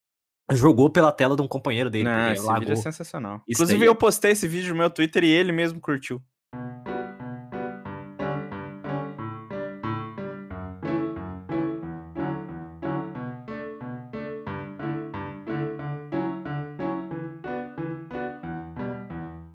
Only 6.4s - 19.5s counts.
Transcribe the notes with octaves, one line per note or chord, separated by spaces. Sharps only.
B2
G3 B3 F#4
B2
G3 B3 F#4
G2
D3 G3 C#4
G2
D3 G3 C#4
A2
G3 D4
A2
G3 D4
F#2
E3 A3 C#4 E4
F#2
E3 A3 C#4 E4
E2
D3 F#3 C#4 E4
E2
D3 F#3 C#4 E4
B2
A3 D4
B2
A3 D4
G2
D3 A3 E4
G2
D3 A3 E4
D3
F#3 C#4 E4
D3
F#3 C#4 E4
E3
B3 D4 F#4
E3
B3 D4 F#4
E2
B2 G3
E2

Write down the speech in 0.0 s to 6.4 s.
jogou pela tela de um companheiro dele. Não, esse vídeo é sensacional. Isso Inclusive, daí... eu postei esse vídeo no meu Twitter e ele mesmo curtiu.